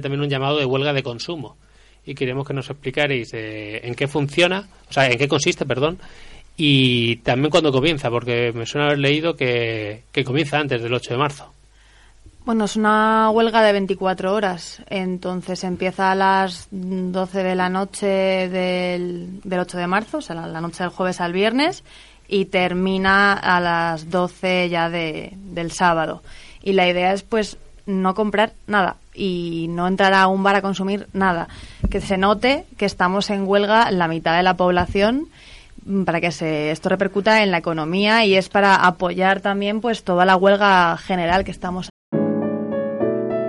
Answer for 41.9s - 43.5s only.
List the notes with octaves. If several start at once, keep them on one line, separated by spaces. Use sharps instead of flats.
A2 E3 G#3 D4 C#5
D5
C#5
B2 A3 E4 D5
E5